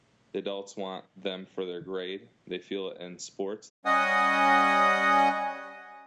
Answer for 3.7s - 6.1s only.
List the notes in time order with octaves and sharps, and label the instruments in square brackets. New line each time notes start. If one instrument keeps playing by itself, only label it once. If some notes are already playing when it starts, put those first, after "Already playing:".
[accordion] G3 C#4 D#5 F#5 G#5 D#6